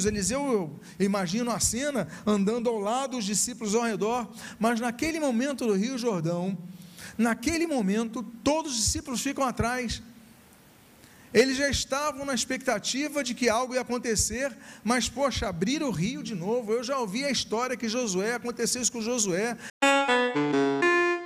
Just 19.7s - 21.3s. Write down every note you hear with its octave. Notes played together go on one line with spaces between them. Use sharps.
C#4
B3
D3
C#3
F4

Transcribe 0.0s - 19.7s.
Eliseu, eu imagino a cena, andando ao lado, os discípulos ao redor, mas naquele momento do Rio Jordão, naquele momento, todos os discípulos ficam atrás. Eles já estavam na expectativa de que algo ia acontecer, mas, poxa, abrir o rio de novo. Eu já ouvi a história que Josué, aconteceu isso com Josué.